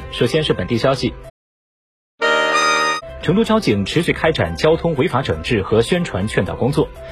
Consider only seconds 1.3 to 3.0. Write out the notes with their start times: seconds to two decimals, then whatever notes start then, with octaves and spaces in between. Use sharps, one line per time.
2.22 D#2 D4 A#4 D#5
2.53 D#6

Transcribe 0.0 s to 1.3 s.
首先是本地消息，